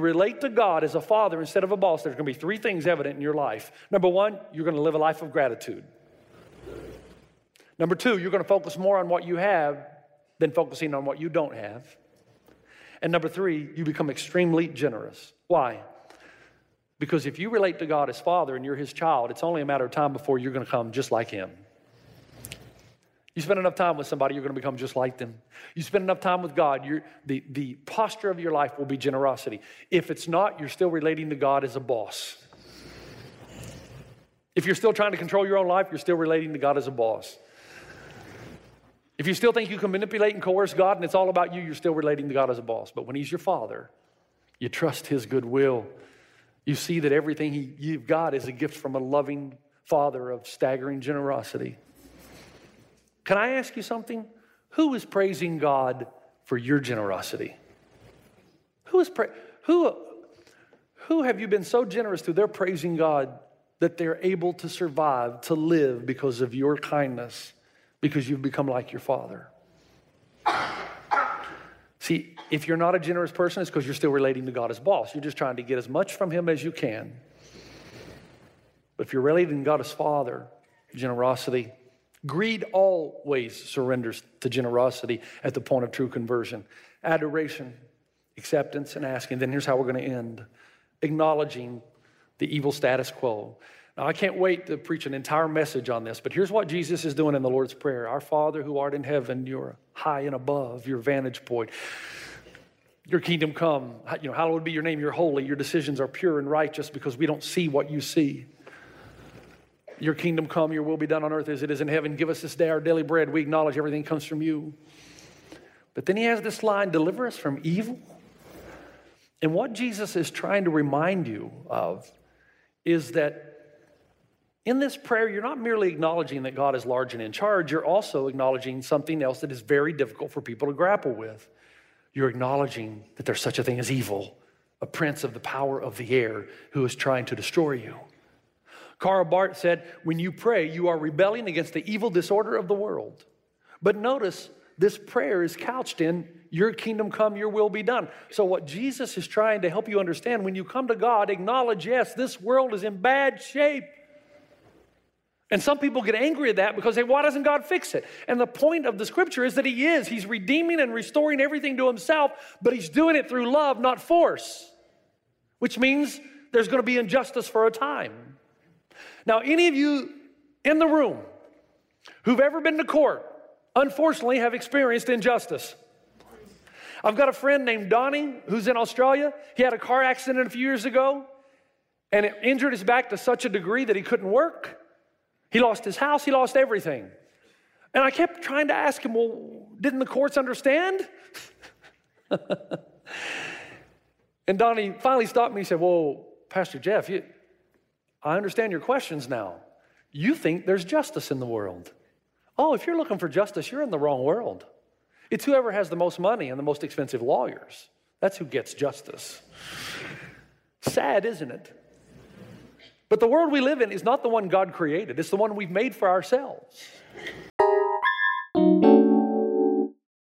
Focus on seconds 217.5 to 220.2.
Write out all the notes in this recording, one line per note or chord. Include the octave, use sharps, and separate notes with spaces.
G4 G#4 D#5 G#5 A#5 B5
B5 C6 G#6 A6
F#3 D#4 F4
A3 C#4 D4 F#4 A4 G5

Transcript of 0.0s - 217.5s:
relate to God as a father instead of a boss, there's going to be three things evident in your life. Number one, you're going to live a life of gratitude. Number two, you're going to focus more on what you have than focusing on what you don't have. And number three, you become extremely generous. Why? Because if you relate to God as Father and you're His child, it's only a matter of time before you're going to come just like Him. You spend enough time with somebody, you're going to become just like them. You spend enough time with God, the, the posture of your life will be generosity. If it's not, you're still relating to God as a boss. If you're still trying to control your own life, you're still relating to God as a boss. If you still think you can manipulate and coerce God and it's all about you, you're still relating to God as a boss. But when He's your Father, you trust His goodwill. You see that everything he, you've got is a gift from a loving Father of staggering generosity. Can I ask you something? Who is praising God for your generosity? Who is pra- who who have you been so generous to? They're praising God that they're able to survive, to live because of your kindness, because you've become like your father. See, if you're not a generous person, it's because you're still relating to God as boss. You're just trying to get as much from Him as you can. But if you're relating to God as Father, generosity, Greed always surrenders to generosity at the point of true conversion. Adoration, acceptance, and asking. Then here's how we're going to end acknowledging the evil status quo. Now, I can't wait to preach an entire message on this, but here's what Jesus is doing in the Lord's Prayer Our Father who art in heaven, you're high and above your vantage point. Your kingdom come, you know, hallowed be your name, you're holy, your decisions are pure and righteous because we don't see what you see. Your kingdom come, your will be done on earth as it is in heaven. Give us this day our daily bread. We acknowledge everything comes from you. But then he has this line deliver us from evil. And what Jesus is trying to remind you of is that in this prayer, you're not merely acknowledging that God is large and in charge, you're also acknowledging something else that is very difficult for people to grapple with. You're acknowledging that there's such a thing as evil, a prince of the power of the air who is trying to destroy you. Karl Barth said, When you pray, you are rebelling against the evil disorder of the world. But notice, this prayer is couched in, Your kingdom come, your will be done. So, what Jesus is trying to help you understand when you come to God, acknowledge, yes, this world is in bad shape. And some people get angry at that because they, say, why doesn't God fix it? And the point of the scripture is that He is. He's redeeming and restoring everything to Himself, but He's doing it through love, not force, which means there's going to be injustice for a time. Now, any of you in the room who've ever been to court, unfortunately, have experienced injustice. I've got a friend named Donnie who's in Australia. He had a car accident a few years ago and it injured his back to such a degree that he couldn't work. He lost his house, he lost everything. And I kept trying to ask him, well, didn't the courts understand? and Donnie finally stopped me and said, Well, Pastor Jeff, you, I understand your questions now. You think there's justice in the world. Oh, if you're looking for justice, you're in the wrong world. It's whoever has the most money and the most expensive lawyers. That's who gets justice. Sad, isn't it? But the world we live in is not the one God created, it's the one we've made for ourselves